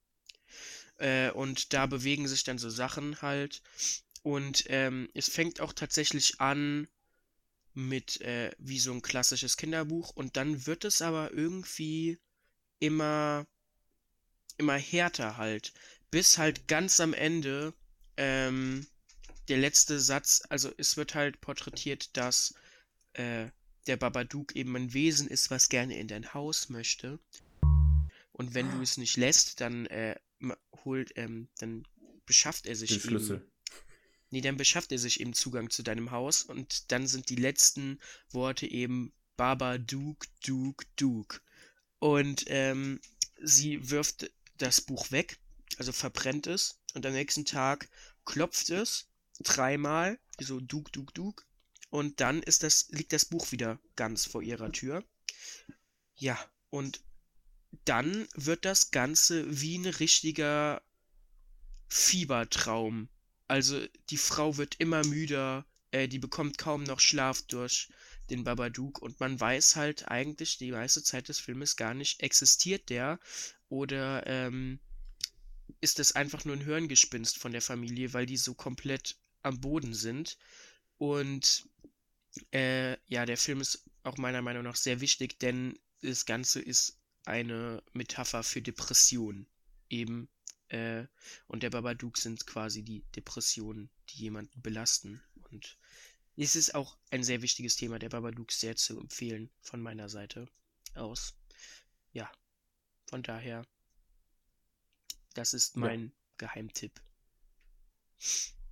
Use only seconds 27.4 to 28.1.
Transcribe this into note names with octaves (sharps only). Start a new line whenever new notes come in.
D2